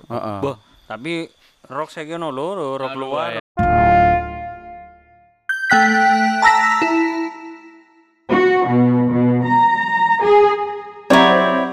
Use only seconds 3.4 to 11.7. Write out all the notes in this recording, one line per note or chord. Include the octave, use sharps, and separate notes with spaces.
D1 G#1 F4
G6
A3 G5 F#6 B6
A5 A#5 E6 A#6 B6
E4
F#4
B2
B2
A#5
G#4
F#3 C4 E4 G4 C#5 D5 F#5 A#5